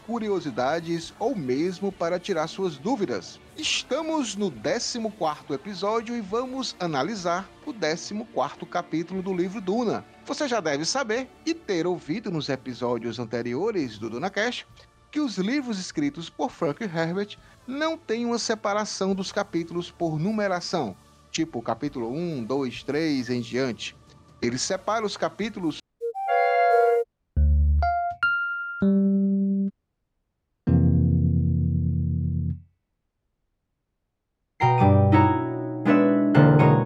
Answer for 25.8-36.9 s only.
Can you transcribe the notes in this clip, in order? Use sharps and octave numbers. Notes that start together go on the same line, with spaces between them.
A#4
G5
B4 C#5 F5
A#4
D2
F5
F6
G3
F2 C3 E3 A#3
B2 G5 A#5 C7
G2 G3 D6 D#7
D#4 E4 F#4 C#5 A#5
G#3 B3 D4 B4 C#5 E5
E1 D3 A#3 C5 A5 F#6
B2 G#3 C#5 A#5 C#6 D#7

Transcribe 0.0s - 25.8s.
curiosidades ou mesmo para tirar suas dúvidas. Estamos no 14º episódio e vamos analisar o 14º capítulo do livro Duna. Você já deve saber e ter ouvido nos episódios anteriores do DunaCast que os livros escritos por Frank Herbert não têm uma separação dos capítulos por numeração, tipo capítulo 1, 2, 3 em diante. Ele separa os capítulos